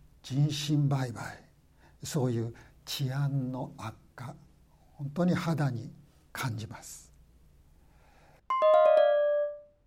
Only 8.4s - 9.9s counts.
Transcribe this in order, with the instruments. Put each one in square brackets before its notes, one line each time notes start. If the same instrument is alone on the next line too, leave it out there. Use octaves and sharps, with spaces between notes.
[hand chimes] C6
D#5
F5
D5
D5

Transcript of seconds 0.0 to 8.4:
人身売買そういう治安の悪化本当に肌に感じます。